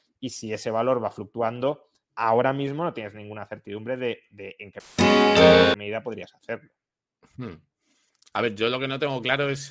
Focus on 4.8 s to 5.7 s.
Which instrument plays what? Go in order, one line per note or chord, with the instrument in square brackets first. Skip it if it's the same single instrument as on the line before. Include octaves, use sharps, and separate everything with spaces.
[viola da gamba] G#3 C#4 [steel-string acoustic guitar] B3 F#4
[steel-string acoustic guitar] F2 G5 [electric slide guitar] A4 C5 [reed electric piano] A#4 D#5